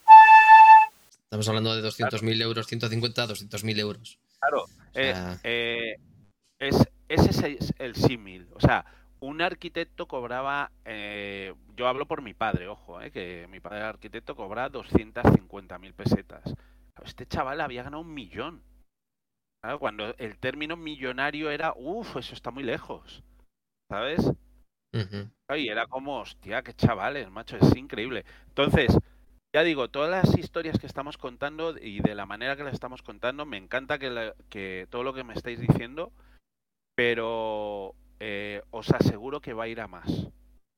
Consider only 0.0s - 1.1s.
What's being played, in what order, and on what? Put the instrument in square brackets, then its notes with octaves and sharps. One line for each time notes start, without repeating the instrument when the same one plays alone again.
[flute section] A5